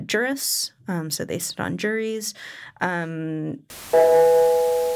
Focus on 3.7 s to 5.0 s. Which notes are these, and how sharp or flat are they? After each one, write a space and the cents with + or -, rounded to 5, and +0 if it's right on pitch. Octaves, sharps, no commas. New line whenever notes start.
B4 +0 E5 -35 G#5 +0